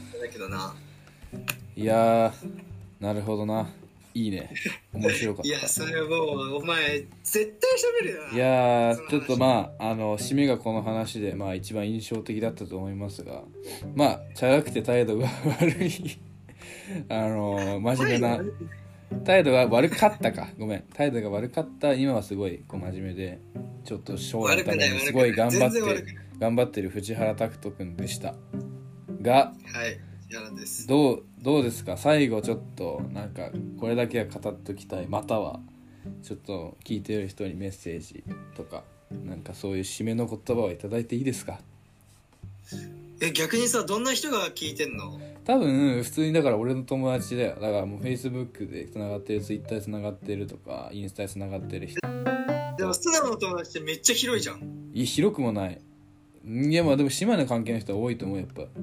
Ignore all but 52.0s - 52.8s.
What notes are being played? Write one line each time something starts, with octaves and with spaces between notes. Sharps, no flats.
C3 B3
B3 C4
C3 D4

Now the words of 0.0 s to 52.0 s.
だけどな。いやーなるほどな。いいね。面白かっ いやそれもうお前絶対喋るよな。いやちょっとまああの締めがこの話でまあ一番印象的だったと思いますが。まあチャラくて態度が悪いあの真面目な態度が悪かったか。ごめん。態度が悪かった。今はすごいこう真面目でちょっと将来のためにすごい頑張って頑張ってる藤原拓人君でした。がはいどうどうですか？最後ちょっとなんかこれだけは語っときたい。またはちょっと聞いてる人にメッセージとかなんかそういう締めの言葉をいただいていいですか？え逆にさどんな人が聞いてんの？多分普通にだから俺の友達だよ。だからもう Facebook でつながってる Twitter でつながってるとかインスタでつながってる人。